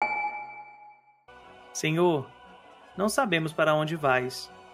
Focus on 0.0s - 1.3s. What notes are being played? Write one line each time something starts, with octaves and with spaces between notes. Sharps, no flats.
G#5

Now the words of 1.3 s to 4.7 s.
Senhor, não sabemos para onde vais.